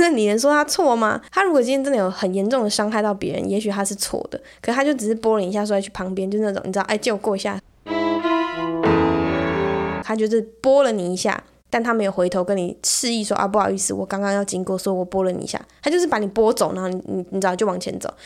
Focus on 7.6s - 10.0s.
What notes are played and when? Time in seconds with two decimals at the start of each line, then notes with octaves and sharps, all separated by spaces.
7.86 G#2 E4
8.20 E4 F4 E5 B5
8.55 E3
8.83 F#1 E2 G#4 A4
9.24 G3 C#5
9.55 G4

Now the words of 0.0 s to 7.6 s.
你能说他错吗？他如果今天真的有很严重的伤害到别人，也许他是错的。可是他就只是拨了你一下，说要去旁边，就那种你知道，哎，借我过一下。